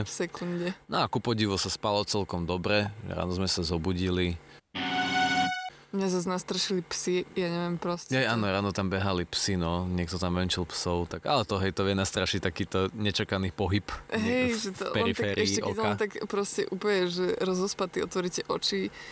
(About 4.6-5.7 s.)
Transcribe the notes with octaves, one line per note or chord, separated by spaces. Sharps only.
F#2 C3 F#5